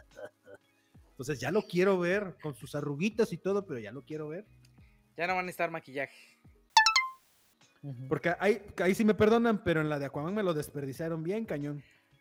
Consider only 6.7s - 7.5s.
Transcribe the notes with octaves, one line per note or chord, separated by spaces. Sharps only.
A5
E6
C6